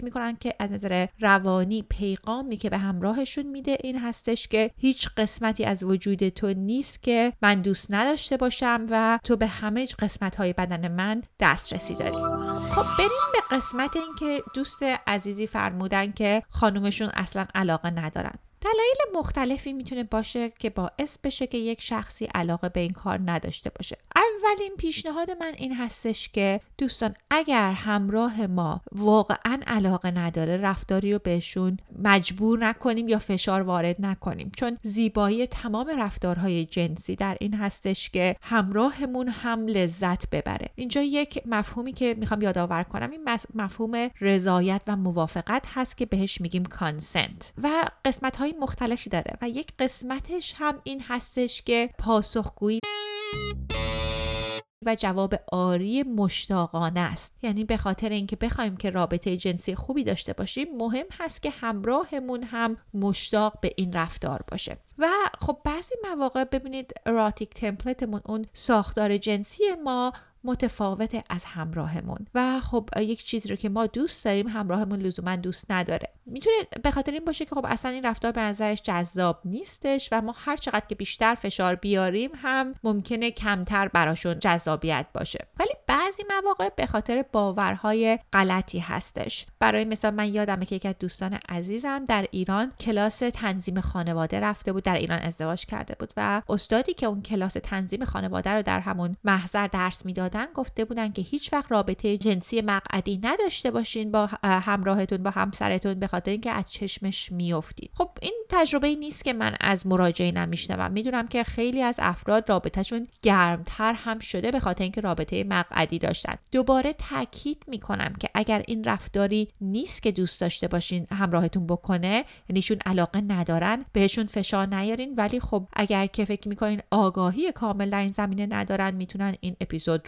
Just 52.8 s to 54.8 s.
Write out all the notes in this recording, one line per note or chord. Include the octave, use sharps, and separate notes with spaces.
G#4
C2
D1 D#2 A4 C#5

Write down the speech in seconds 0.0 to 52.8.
می‌کنن که از نظر روانی پیغامی که به همراهشون میده این هستش که هیچ قسمتی از وجود تو نیست که من دوست نداشته باشم و تو به همه قسمت های بدن من دسترسی داری. خب بریم به قسمت این که دوست عزیزی فرمودن که خانومشون اصلا علاقه ندارن. دلایل مختلفی می‌تونه باشه که باعث بشه که یک شخصی علاقه به این کار نداشته باشه. اولین پیشنهاد من این هستش که دوستان اگر همراه ما واقعا علاقه نداره رفتاری رو بهشون مجبور نکنیم یا فشار وارد نکنیم. چون زیبایی تمام رفتارهای جنسی در این هستش که همراهمون هم لذت ببره. اینجا یک مفهومی که می‌خوام یادآور کنم این مفهوم رضایت و موافقت هست که بهش میگیم کانسنت و قسمت های مختلفی داره و یک قسمتش هم این هستش که پاسخگویی